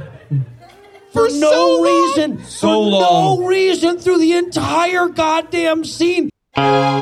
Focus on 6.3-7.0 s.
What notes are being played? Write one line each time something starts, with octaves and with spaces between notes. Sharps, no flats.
C#3 G#4 C5 F5 G#5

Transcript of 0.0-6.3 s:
for For no so long. reason. So for long. no reason through the entire goddamn scene.